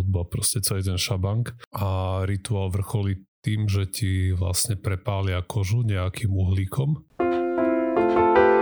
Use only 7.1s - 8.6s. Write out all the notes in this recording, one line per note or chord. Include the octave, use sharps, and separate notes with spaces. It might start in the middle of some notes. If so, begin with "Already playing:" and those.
C4 F4
C4 E4
A3 F4
F4 A4
A3 G4 B4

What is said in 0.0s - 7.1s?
hudbu a proste celý ten šabank. A rituál vrcholí tým, že ti vlastne prepália kožu nejakým uhlíkom